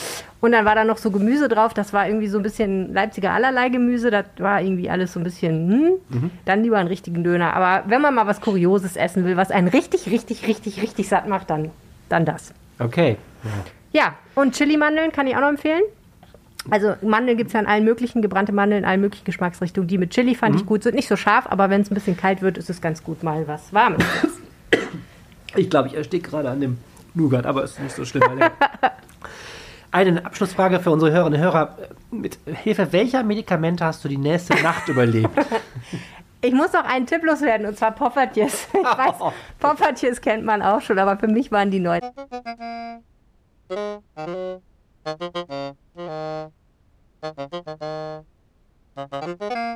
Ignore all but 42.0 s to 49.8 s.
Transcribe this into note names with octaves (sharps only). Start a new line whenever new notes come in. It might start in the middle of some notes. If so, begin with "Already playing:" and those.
B3
C#4
B3
A#3
A#3
F#3
G#3
D#3
F3
F#3
D#3
F3
F3
C#3
F3
D#3
D#3
C#3
F3
D#3
D#3
C#3
C#3
D#3
F3
G#3
B3
A#3